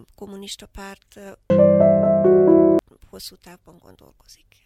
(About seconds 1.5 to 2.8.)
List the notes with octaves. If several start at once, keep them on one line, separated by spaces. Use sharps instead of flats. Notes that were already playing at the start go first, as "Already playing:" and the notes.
Already playing: G2 E3 C5
D5
E5
E5
F#4
E4